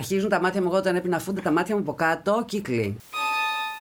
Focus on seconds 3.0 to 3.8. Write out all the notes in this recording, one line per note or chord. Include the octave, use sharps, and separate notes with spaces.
A5 D#6